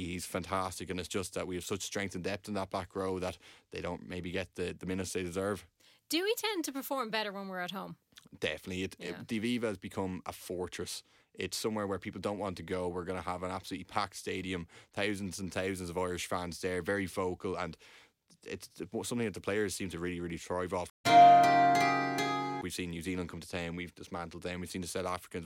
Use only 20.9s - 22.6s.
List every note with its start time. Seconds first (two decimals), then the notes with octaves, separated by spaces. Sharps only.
21.05 C#3 F#3 A#3 D#4 F4
21.43 G4
21.75 G#4
21.80 G4
22.18 G#4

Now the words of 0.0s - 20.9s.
He's fantastic, and it's just that we have such strength and depth in that back row that they don't maybe get the, the minutes they deserve. Do we tend to perform better when we're at home? Definitely. It, yeah. it, Viva has become a fortress. It's somewhere where people don't want to go. We're going to have an absolutely packed stadium, thousands and thousands of Irish fans there, very vocal, and it's something that the players seem to really, really thrive off.